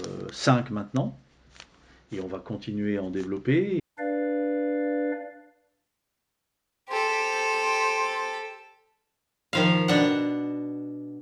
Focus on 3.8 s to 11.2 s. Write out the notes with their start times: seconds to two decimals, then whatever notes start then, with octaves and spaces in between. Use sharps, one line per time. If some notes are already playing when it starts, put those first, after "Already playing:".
3.98 D4 B4 D5 F5
6.89 G4 A4 C5
9.53 D#3 F3 F5
9.88 B2 D4 F#5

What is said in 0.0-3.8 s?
5 euh, maintenant, et on va continuer à en développer.